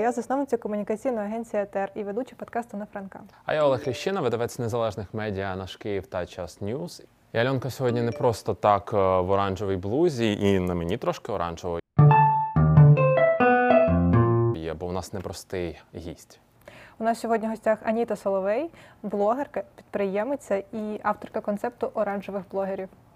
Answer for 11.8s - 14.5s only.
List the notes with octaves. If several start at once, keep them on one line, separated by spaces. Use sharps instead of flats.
D3
A5
D#2
D3
C5
E5
B3
E5
F2
A#2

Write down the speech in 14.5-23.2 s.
є, бо у нас непростий гість. У нас сьогодні в гостях Аніта Соловей, блогерка, підприємиця і авторка концепту оранжевих блогерів.